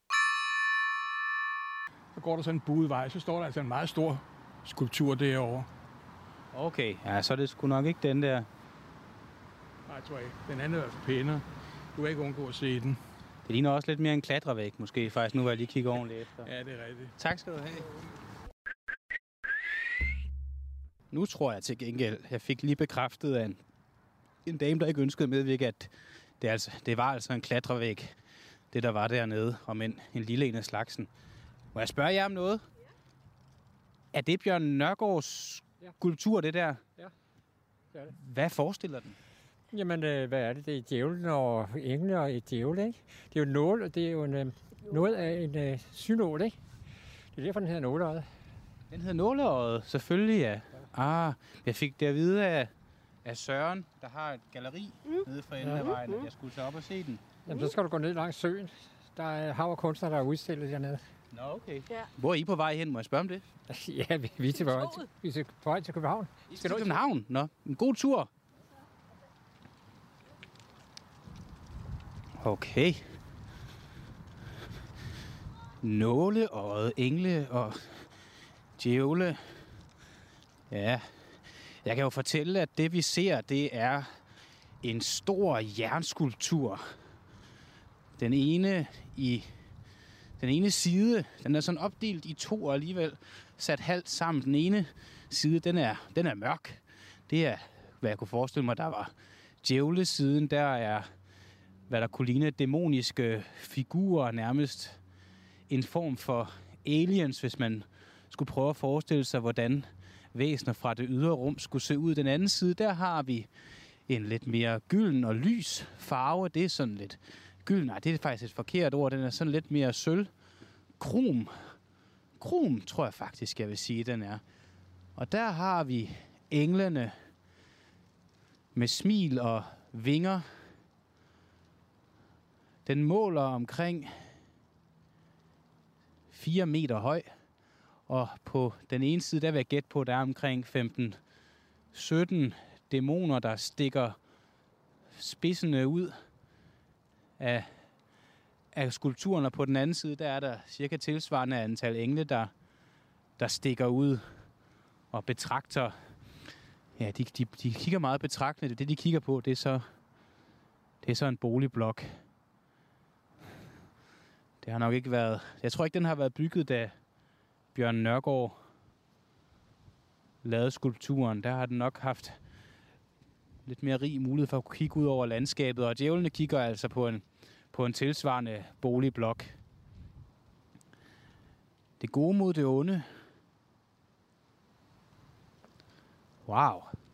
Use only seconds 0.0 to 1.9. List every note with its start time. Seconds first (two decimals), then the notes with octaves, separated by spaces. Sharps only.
0.10 C#6 D6 E6 A6 D7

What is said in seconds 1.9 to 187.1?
så går der sådan en buet vej, så står der altså en meget stor skulptur derovre. Okay, ja, så er det sgu nok ikke den der. Nej, jeg tror ikke. Den anden er altså pænere. Du kan ikke undgå at se den. Det ligner også lidt mere en klatrevæg, måske faktisk, nu hvor jeg lige kigger ordentligt efter. Ja, det er rigtigt. Tak skal du have. Nu tror jeg til gengæld, jeg fik lige bekræftet af en, en dame, der ikke ønskede at medvirke, at det, er altså, det var altså en klatrevæg, det der var dernede, om en, en lille en af slagsen. Må jeg spørge jer om noget? Er det Bjørn Nørgaards Ja. skulptur, det der? Ja, det er det. Hvad forestiller den? Jamen, øh, hvad er det? Det er djævlen og engle og et djævel, ikke? Det er jo nål, og det er jo en, øh, noget af en øh, synål, ikke? Det er derfor, den hedder nåleøjet. Den hedder Nåleøjet, selvfølgelig ja. Ah, jeg fik det at vide af, af Søren, der har et galeri mm. nede for enden af vejen, at jeg skulle tage op og se den. Jamen, så skal du gå ned langs søen. Der er hav og kunstnere, der er udstillet dernede. Nå, okay. Ja. Hvor er I på vej hen? Må jeg spørge om det? ja, vi, vi er til vi er til, på vej til København. I skal til København? Nå, en god tur. Okay. Nåle og engle og djævle. Ja, jeg kan jo fortælle, at det vi ser, det er en stor jernskulptur. Den ene i den ene side, den er sådan opdelt i to og alligevel sat halvt sammen. Den ene side, den er, den er mørk. Det er, hvad jeg kunne forestille mig, der var djævlesiden. Der er, hvad der kunne ligne dæmoniske figurer, nærmest en form for aliens, hvis man skulle prøve at forestille sig, hvordan væsener fra det ydre rum skulle se ud. Den anden side, der har vi en lidt mere gylden og lys farve. Det er sådan lidt gylden. Nej, det er faktisk et forkert ord. Den er sådan lidt mere sølv. Krom. Krom, tror jeg faktisk, jeg vil sige, den er. Og der har vi englene med smil og vinger. Den måler omkring 4 meter høj. Og på den ene side, der vil jeg gætte på, der er omkring 15-17 dæmoner, der stikker spidsene ud af, af skulpturen. Og på den anden side, der er der cirka tilsvarende antal engle, der, der stikker ud og betragter. Ja, de, de, de kigger meget betragtende. Det, de kigger på, det er så, det er så en boligblok. Det har nok ikke været... Jeg tror ikke, den har været bygget, da Bjørn Nørgaard lavede skulpturen. Der har den nok haft lidt mere rig mulighed for at kunne kigge ud over landskabet. Og djævlene kigger altså på en, på en tilsvarende boligblok. Det gode mod det onde. Wow.